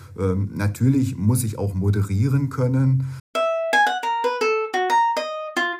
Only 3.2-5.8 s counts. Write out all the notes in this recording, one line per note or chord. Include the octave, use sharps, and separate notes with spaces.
E5
G#5
F#5
A#4
B4
A4
F#4
A#5
D#5
F4